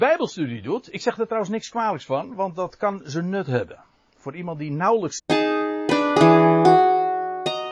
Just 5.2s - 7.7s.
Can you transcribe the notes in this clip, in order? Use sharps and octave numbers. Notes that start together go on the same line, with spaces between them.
D#4 G#4 A5
D4 B4
E3 G#4
F#4
D#5 A#5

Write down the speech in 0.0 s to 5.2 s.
bijbelstudie doet, ik zeg er trouwens niks kwalijks van, want dat kan zijn nut hebben. Voor iemand die nauwelijks